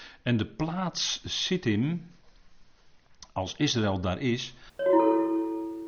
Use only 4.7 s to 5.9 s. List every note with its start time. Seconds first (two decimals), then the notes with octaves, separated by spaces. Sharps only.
4.79 C#5
4.86 F#4
4.93 E4
4.99 A4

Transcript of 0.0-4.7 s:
En de plaats Sittim, als Israël daar is,